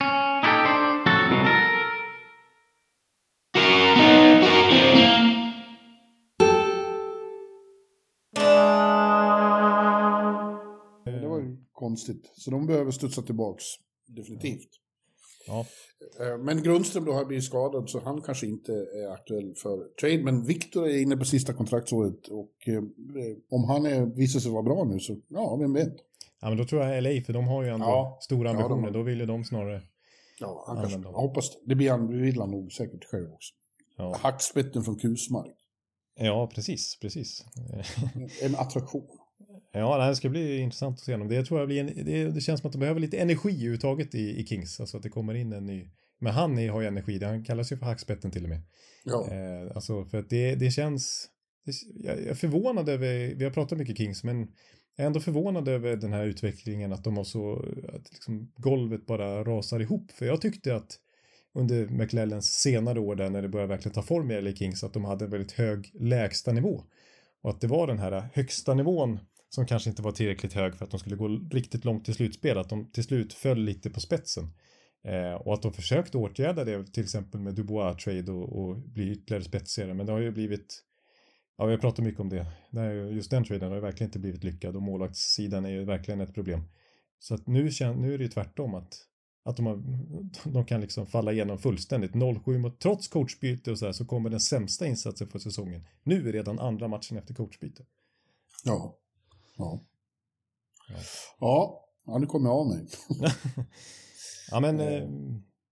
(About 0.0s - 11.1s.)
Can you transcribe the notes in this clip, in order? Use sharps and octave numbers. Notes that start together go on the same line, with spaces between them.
C#4
D#4 E4 F#4 G4 A4 G5
D4 C5
F2 A2 F#3 F#4 A4
C2 B2 D#3 F#3
A4 A#4
F#4 A#4
B3 D#4
F#4 A#4
E3 C4
A#3
G4 A4
E3 G#3 D4